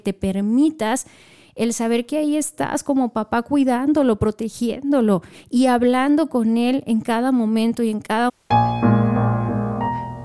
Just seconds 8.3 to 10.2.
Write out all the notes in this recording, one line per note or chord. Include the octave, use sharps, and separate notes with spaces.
A#1 G#5
A#2 G#3
A#1
A#2 G#3
E1 A#5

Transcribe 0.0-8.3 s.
te permitas el saber que ahí estás como papá cuidándolo, protegiéndolo y hablando con él en cada momento y en cada